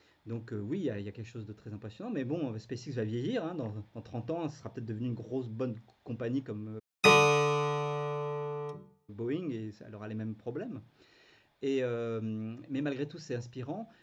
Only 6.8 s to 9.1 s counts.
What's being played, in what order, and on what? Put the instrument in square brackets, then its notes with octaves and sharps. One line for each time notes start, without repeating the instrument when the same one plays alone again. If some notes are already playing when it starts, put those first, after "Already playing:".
[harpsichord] D3 D#6